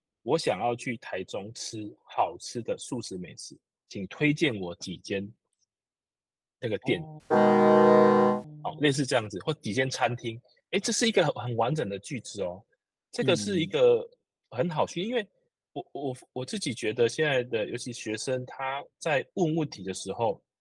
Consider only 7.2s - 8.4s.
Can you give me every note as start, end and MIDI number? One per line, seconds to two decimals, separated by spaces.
7.31 8.35 47
7.31 8.35 51
7.31 8.35 56